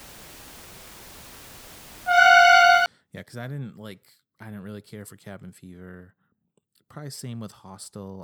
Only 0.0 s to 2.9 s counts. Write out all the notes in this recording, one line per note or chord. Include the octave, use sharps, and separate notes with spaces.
F5 F#5 F#6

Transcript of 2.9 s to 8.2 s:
Yeah, because I didn't like I didn't really care for Cabin Fever. Probably same with Hostel.